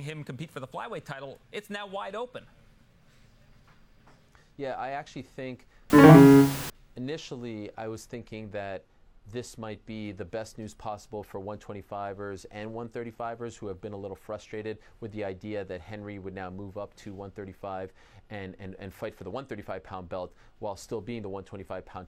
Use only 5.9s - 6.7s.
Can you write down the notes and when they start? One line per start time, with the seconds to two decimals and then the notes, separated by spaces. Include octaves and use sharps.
5.93 D3
5.98 C#4
6.04 D#3
6.09 E3
6.14 C#3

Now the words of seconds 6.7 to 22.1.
initially I was thinking that this might be the best news possible for 125ers and 135ers who have been a little frustrated with the idea that Henry would now move up to 135 and, and, and fight for the 135 pound belt while still being the 125 pound